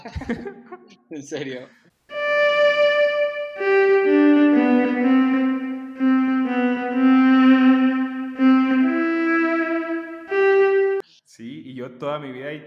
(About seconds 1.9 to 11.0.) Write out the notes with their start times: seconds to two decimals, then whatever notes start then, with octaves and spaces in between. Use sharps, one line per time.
2.14 D5
3.58 G4
4.06 D4
4.54 B3
5.02 C4
5.98 C4
6.46 B3
6.94 C4
8.37 C4
8.85 E4
10.29 G4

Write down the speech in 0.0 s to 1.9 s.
¿En serio?